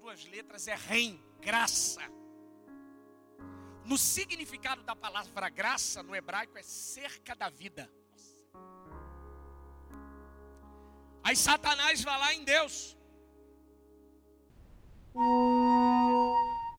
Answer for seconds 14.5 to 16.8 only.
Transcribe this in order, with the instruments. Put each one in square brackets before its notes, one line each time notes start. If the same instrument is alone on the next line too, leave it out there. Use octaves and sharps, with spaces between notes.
[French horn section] B3 [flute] A#5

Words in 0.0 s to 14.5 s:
duas letras, é rem, graça. No significado da palavra graça, no hebraico, é cerca da vida. Aí Satanás vai lá em Deus.